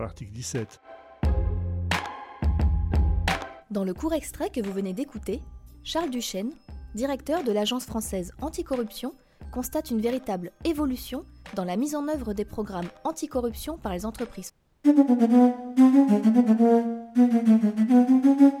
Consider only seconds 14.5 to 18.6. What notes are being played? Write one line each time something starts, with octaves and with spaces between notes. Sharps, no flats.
D4
C#4
B3
A#3
B3
C4
C#4
G#3
A3
B3
A3
A#3
B3
A#3
A3
G#3
A3
C4
B3
C4
C#4
C#4